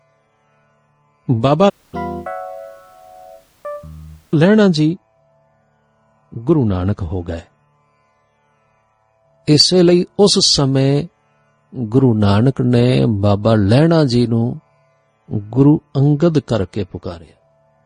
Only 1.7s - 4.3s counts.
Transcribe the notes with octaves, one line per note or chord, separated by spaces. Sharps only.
E2 G3 B3 F4 F5 B5
C#5 E5 F#5
D5
D#2